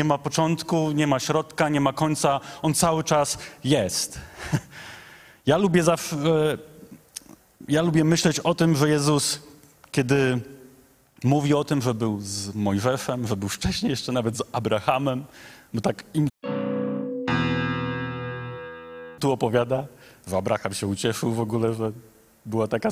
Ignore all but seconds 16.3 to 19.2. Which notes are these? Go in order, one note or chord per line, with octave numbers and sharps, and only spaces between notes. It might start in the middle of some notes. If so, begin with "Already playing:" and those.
D3 G#3 C4 B4 C#5
E2 B2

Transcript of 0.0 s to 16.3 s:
ma początku, nie ma środka, nie ma końca, on cały czas jest. Ja lubię zawsze, ja lubię myśleć o tym, że Jezus, kiedy mówi o tym, że był z Mojżeszem, że był wcześniej jeszcze nawet z Abrahamem, bo tak im